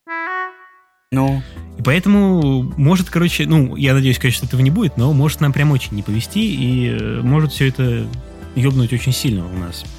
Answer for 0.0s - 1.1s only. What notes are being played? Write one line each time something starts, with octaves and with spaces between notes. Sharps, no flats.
E4
F#4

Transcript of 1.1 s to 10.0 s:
Ну. И поэтому может, короче, ну, я надеюсь, конечно, этого не будет, но может нам прям очень не повезти, и э, может все это ёбнуть очень сильно у нас.